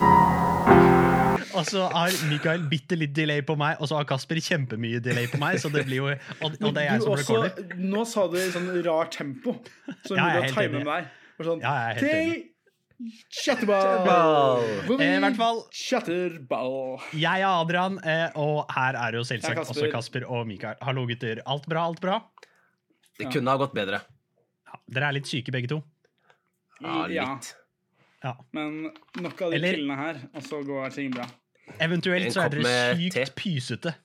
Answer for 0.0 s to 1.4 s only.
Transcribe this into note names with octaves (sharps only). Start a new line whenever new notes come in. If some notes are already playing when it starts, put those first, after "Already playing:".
Already playing: F1 E2 C#3 F3 G#3 A#5 B5
C#2 C3 F3